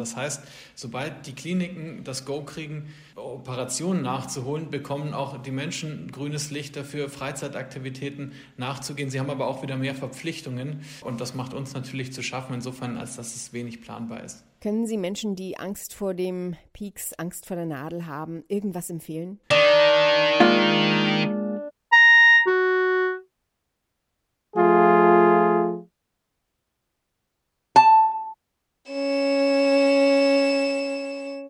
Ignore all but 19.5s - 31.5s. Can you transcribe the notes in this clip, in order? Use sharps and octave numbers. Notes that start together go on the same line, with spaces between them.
D#3 D4
G#3 A#3 F4
A#5
F#4
F3 A3 F4 G#4
A5
C#4 E7